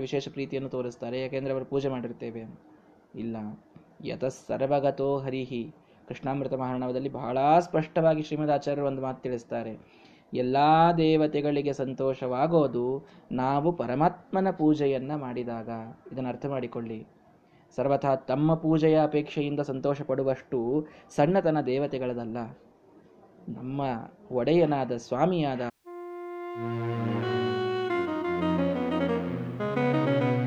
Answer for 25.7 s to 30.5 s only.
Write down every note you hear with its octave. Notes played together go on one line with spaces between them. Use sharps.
F4
A#2
G#2
F#4
F#2 F4
D#4
F2 F4
D#4
F2 C#4
B3
D#4
C#4
A#3
B2
C#3 G#3
B3
B2 D#4
C#4
B3